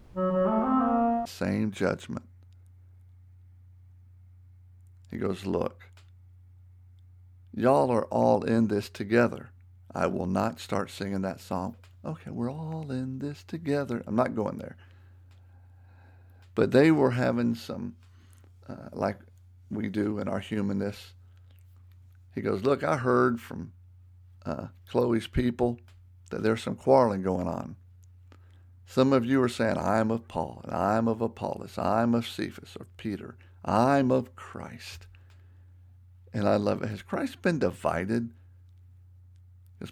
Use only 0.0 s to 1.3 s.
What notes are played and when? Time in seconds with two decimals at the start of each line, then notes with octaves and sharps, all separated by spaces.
0.16 F#3
0.32 F#3
0.48 A3
0.64 C4
0.80 A#3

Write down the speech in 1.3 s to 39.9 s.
same judgment. He goes, Look, y'all are all in this together. I will not start singing that song. Okay, we're all in this together. I'm not going there. But they were having some, uh, like we do in our humanness. He goes, Look, I heard from uh, Chloe's people that there's some quarreling going on. Some of you are saying, I'm of Paul, and I'm of Apollos, I'm of Cephas, or Peter, I'm of Christ. And I love it. Has Christ been divided? Because